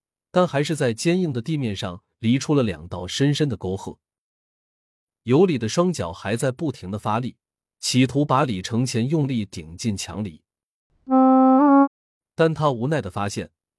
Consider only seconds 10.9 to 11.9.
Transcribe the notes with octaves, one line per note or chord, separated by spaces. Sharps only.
C4
D4
C#4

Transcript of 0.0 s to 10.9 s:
但还是在坚硬的地面上离出了两道深深的沟壑。尤里的双脚还在不停的发力。企图把李承前用力顶进墙里，